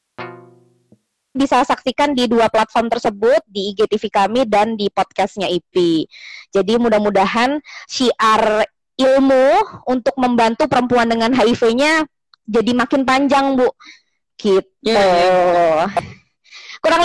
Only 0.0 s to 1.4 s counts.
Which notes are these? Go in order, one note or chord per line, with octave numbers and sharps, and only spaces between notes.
B2 F3 F4 F#4